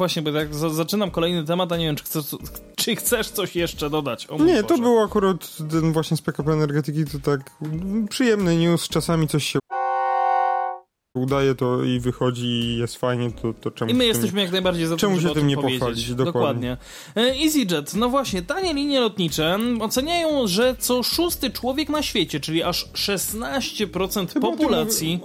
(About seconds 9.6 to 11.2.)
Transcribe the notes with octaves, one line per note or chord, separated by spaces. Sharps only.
F#4 C5 F#5 G5 A#5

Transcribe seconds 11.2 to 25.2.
udaje to i wychodzi i jest fajnie, to, to czemu I my jesteśmy jak najbardziej za Czemu się tym nie powiedzieć. pochwalić? Dokładnie. E, EasyJet, no właśnie, tanie linie lotnicze oceniają, że co szósty człowiek na świecie, czyli aż 16% Chyba o tym populacji.